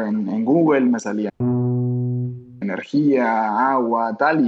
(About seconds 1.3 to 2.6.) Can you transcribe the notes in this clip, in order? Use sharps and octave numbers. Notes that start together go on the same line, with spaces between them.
B2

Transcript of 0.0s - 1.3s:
en, en Google, me salía